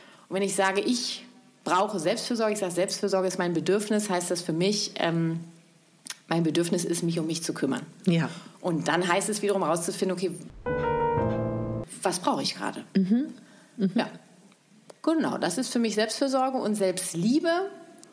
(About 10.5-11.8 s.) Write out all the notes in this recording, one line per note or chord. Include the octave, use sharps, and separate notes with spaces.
D#2 D3 B4
A#4
A#4
A#1 A2 E3 C5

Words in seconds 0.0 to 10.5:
wenn ich sage, ich brauche Selbstfürsorge, ich sage, Selbstfürsorge ist mein Bedürfnis, heißt das für mich, ähm, mein Bedürfnis ist, mich um mich zu kümmern. Ja. Und dann heißt es wiederum herauszufinden, okay,